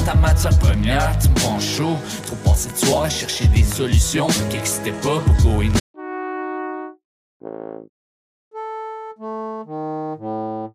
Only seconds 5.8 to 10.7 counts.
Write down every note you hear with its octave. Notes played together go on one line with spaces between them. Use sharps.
D#4 F#4
A1
A4
A3
D#3
A2